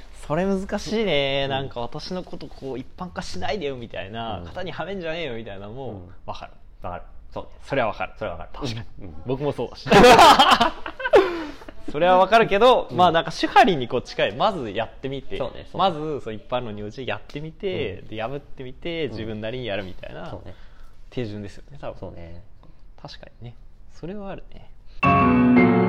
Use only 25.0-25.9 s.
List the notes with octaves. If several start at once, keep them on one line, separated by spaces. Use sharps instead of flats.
C#2 F#2 C#6 E7
B2
A#2 F#3 A4 C7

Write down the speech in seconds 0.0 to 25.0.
それ難しいね、なんか私のことこう一般化しないでよみたいな、うん。型にはめんじゃねえよみたいなのもうん。分かる、わかるそうねそれは分かる。それはわかる。確かに、うん。僕もそう。だ しそれは分かるけど、まあなんか手張りにこう近い。まずやってみて、そうねそうまずそう一般論に応じてやってみて、で破ってみて自分なりにやるみたいなそうね。手順ですよね多分。そうね。確かにね。それはあるね。